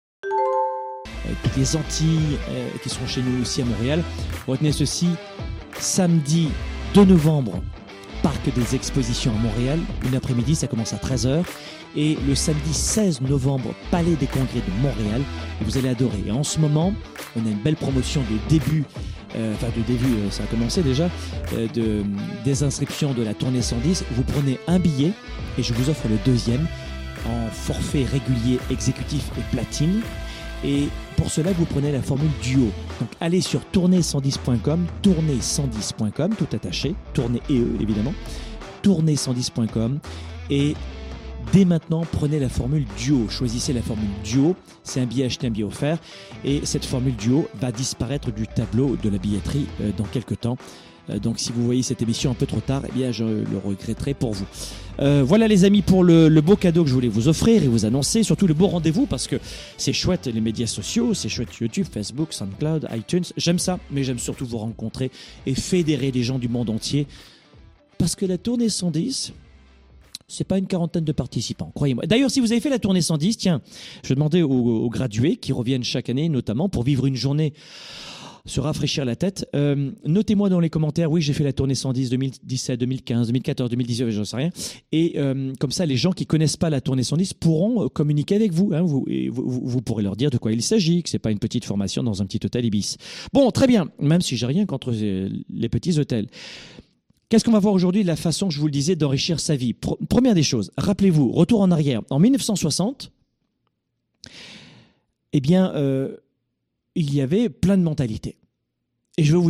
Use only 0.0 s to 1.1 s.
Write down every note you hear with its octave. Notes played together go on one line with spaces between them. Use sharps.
G4
A5
C5
C6
A5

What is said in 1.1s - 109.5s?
euh, les Antilles euh, qui seront chez nous aussi à Montréal. Retenez ceci samedi 2 novembre Parc des Expositions à Montréal. Une après-midi, ça commence à 13h et le samedi 16 novembre, Palais des Congrès de Montréal. Et vous allez adorer. Et en ce moment, on a une belle promotion de début, euh, enfin de début, euh, ça a commencé déjà, euh, de, des inscriptions de la tournée 110. Vous prenez un billet et je vous offre le deuxième en forfait régulier exécutif et platine. Et pour cela, vous prenez la formule duo. Donc allez sur tournée110.com, tournée110.com, tout attaché, tournée et eux évidemment, tournée110.com et Dès maintenant, prenez la formule duo. Choisissez la formule duo. C'est un billet acheté, un billet offert. Et cette formule duo va disparaître du tableau de la billetterie euh, dans quelques temps. Euh, donc si vous voyez cette émission un peu trop tard, eh bien je le regretterai pour vous. Euh, voilà les amis pour le, beau cadeau que je voulais vous offrir et vous annoncer, surtout le beau rendez-vous parce que c'est chouette les médias sociaux, c'est chouette YouTube, Facebook, SoundCloud, iTunes, j'aime ça, mais j'aime surtout vous rencontrer et fédérer des gens du monde entier parce que la tournée 110, c'est pas une quarantaine de participants, croyez-moi. D'ailleurs, si vous avez fait la tournée 110, tiens, je demandais aux, gradués qui reviennent chaque année, notamment pour vivre une journée se rafraîchir la tête. Euh, notez-moi dans les commentaires, oui, j'ai fait la tournée 110, 2017, 2015, 2014, 2019, j'en sais rien. Et euh, comme ça, les gens qui connaissent pas la tournée 110 pourront euh, communiquer avec vous, hein, vous, vous, pourrez leur dire de quoi il s'agit, que c'est pas une petite formation dans un petit hôtel Ibis. Bon, très bien, même si j'ai rien contre les petits hôtels. Qu'est-ce qu'on va voir aujourd'hui La façon, je vous le disais, d'enrichir sa vie? première des choses, rappelez-vous, retour en arrière. En 1960, eh bien, euh, il y avait plein de mentalités. Et je veux vous